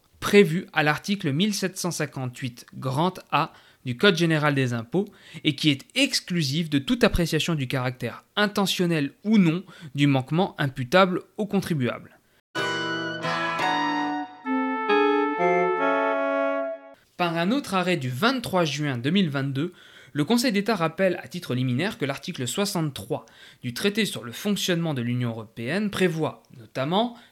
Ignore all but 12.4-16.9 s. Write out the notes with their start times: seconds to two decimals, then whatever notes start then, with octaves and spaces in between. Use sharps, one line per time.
12.56 A#2 E3 E4 G4 D#5 F#6
13.23 A2 E3 B3 E5
13.59 D4 F#5 A#5
14.45 C4 A4
14.89 D4 G#4
15.39 F3 F#4
15.80 C#4 E5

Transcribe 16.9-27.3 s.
Par un autre arrêt du 23 juin 2022, le Conseil d'État rappelle à titre liminaire que l'article 63 du traité sur le fonctionnement de l'Union européenne prévoit notamment